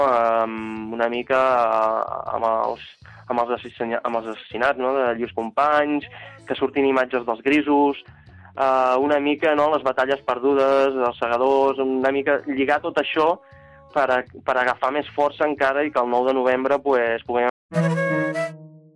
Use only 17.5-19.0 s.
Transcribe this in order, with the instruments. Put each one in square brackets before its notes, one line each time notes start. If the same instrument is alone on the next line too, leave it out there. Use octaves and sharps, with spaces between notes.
[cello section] E3 [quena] D#5
[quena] C#5
B4
C#5
[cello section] D#3
[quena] E5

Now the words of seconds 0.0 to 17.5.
Amb una mica eh, amb els, amb els, assassina, amb els assassinats no? de Lluís Companys, que surtin imatges dels grisos, eh, una mica no? les batalles perdudes, els segadors, una mica lligar tot això per, a, per agafar més força encara i que el 9 de novembre pues, puguem